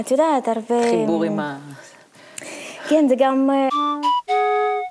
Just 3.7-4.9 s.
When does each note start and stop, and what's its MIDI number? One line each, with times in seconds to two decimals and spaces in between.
3.71 4.07 62
3.71 3.92 86
4.03 4.19 83
4.28 4.78 68
4.28 4.85 78